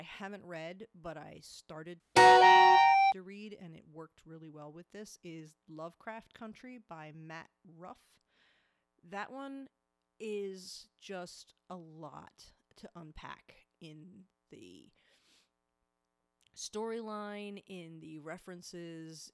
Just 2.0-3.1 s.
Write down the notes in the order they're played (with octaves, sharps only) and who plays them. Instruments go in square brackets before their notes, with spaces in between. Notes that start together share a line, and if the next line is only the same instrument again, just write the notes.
[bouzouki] F#4 [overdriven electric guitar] B4 [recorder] A#5
[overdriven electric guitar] G5 [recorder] A#5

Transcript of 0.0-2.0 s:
haven't read, but I started